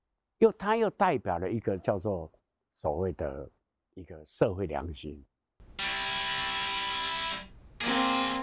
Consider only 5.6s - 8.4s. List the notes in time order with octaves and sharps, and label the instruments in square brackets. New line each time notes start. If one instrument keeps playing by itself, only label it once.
[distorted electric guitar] G3 E4
[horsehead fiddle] A#3 C4 [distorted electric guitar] G#4 D5